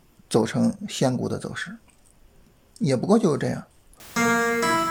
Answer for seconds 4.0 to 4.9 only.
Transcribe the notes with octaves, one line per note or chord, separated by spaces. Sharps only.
A#3
E4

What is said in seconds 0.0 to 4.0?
走成仙股的走势，也不过就是这样。